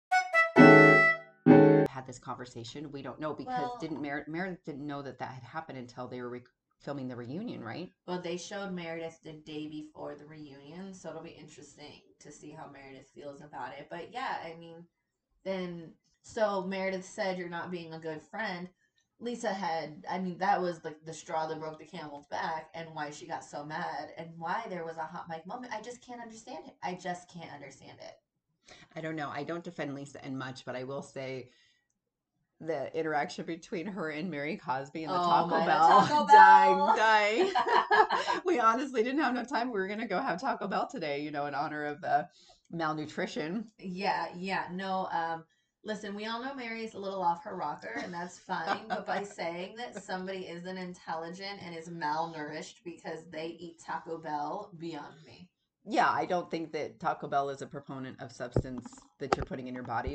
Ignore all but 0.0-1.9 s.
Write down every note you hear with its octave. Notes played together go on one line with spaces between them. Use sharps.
F#5
E5
D#3 G#3 C#4 F#4 A4 E5
D#3 G#3 C#4 F#4 A4